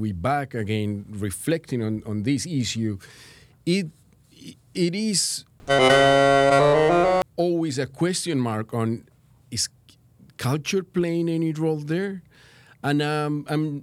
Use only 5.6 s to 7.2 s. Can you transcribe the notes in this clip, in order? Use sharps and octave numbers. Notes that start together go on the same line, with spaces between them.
C#3
C3
C#3
C#3
D3
D#3
F3
F#3